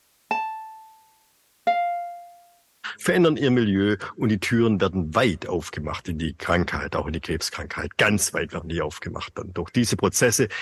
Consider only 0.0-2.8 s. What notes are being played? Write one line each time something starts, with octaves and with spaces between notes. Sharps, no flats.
A5
F5